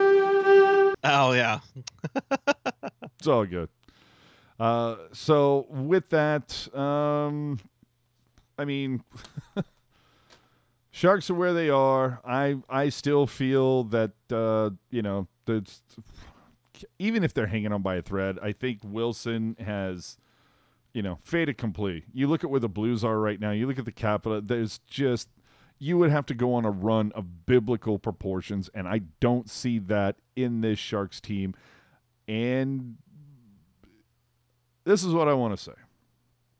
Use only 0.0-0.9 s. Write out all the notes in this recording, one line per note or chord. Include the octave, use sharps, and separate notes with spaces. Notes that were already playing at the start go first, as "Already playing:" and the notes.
Already playing: G4
G4